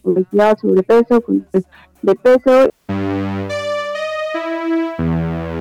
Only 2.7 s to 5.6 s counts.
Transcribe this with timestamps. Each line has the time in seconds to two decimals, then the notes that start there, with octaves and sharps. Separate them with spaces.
2.89 G2
3.49 D5
3.95 D#5
4.34 E4
4.98 E2